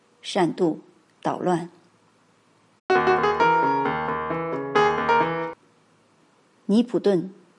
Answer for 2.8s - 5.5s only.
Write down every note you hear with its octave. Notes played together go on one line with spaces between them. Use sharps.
F#4
D#2
F#4
D#2
G#4
E3 A#4
C#3
D#2
D#2
E3
C#3
D#2 G#4
D#2
A#4
E3